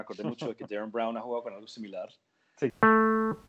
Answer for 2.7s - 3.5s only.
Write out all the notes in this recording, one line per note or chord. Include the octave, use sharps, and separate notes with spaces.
A3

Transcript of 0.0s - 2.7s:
acordé mucho de que Darren Brown ha jugado con algo similar. Sí,